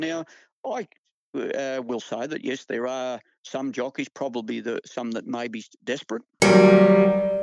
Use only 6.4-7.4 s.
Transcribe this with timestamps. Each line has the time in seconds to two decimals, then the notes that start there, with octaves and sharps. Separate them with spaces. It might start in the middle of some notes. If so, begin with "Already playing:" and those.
6.42 D#2 F#3 G3 A#4